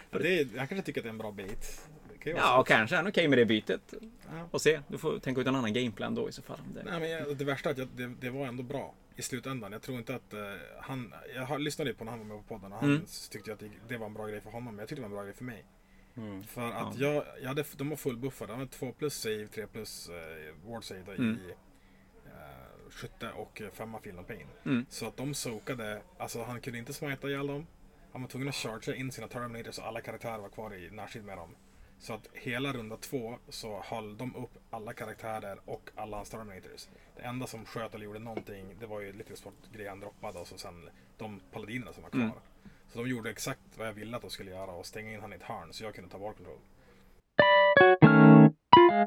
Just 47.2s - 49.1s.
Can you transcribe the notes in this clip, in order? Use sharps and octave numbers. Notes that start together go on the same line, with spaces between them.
D5 B5
F#4 C#5
D#3 A3 C#4 F6
F4 B5
G#3 F5